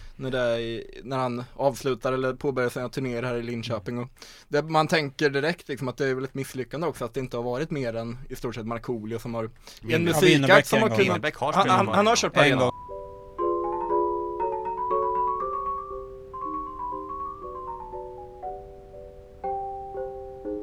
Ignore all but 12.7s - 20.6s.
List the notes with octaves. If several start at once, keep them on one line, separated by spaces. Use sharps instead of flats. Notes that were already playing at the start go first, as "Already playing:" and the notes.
Already playing: B5
G4 B4 D5
F4 G#4 B4 D5 C6
G#5
A5
A#5
F4 G#4 B4 D5 B5
F#4 A4 C#5 A#5
A5
A#5
B5
F#4 A4 C#5 C#6
B5
B5
C#6
G4 C5 D6
C#6
C#6
D6
G4 C5
C6
D#4 G4 C5 C#6
C#6
C6
B5
D#4 G4 C5 C6
C#6
C#6
D6
F#4 B4 D5 C#6
C6
A#5
A5
F#4 B4 D5 A5
G#5
G4 B4 D5 F#5
G4 B4 D5
G4 C5 G5
G4 C5
D#4 G#4 C5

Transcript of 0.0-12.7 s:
när, det när han avslutar eller påbörjar sina turnéer här i Linköping. Och det, man tänker direkt liksom att det är väl ett misslyckande också att det inte har varit mer än i stort sett Markoolio som har en musikakt som en har kunnat har Han- han- han har kört på En arenan,